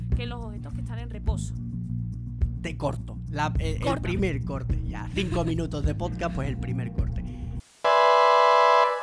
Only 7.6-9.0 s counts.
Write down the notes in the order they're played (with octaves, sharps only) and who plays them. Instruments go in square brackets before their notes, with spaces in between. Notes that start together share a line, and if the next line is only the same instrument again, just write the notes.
[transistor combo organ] B4 D5 E5 G#5 C6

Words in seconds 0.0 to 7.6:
que los objetos que están en reposo. Te corto. el, el primer corte, ya. Cinco minutos de podcast, pues el primer corte.